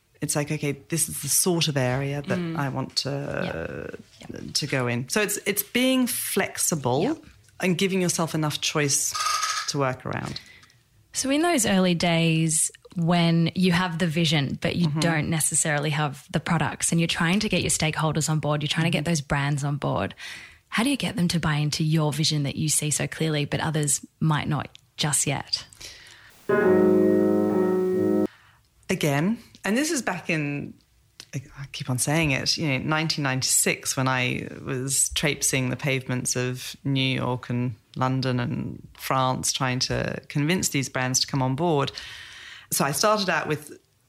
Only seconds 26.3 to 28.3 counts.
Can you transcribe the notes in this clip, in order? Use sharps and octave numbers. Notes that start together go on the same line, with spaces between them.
G#3
G#2 F#3
F#3
G#2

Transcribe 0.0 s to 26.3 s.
It's like, okay, this is the sort of area that I want to to go in. So it's it's being flexible and giving yourself enough choice to work around. So, in those early days when you have the vision, but you mm-hmm. don't necessarily have the products, and you're trying to get your stakeholders on board, you're trying to get mm-hmm. those brands on board, how do you get them to buy into your vision that you see so clearly, but others might not just yet?